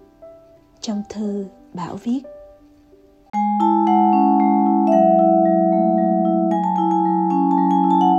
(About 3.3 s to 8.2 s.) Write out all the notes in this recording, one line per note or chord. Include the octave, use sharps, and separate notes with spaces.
G#3 G#5
E4 A5
G#3 F#5
C#4
G#3
E4
E5
F#3 F#5
E4
F#3
A3
F#3
E4
F#3 G#5
A5
E4 G#5
G#5
F#3
C#4 G#5
A5
F#3
G#5
E4
A5
F#5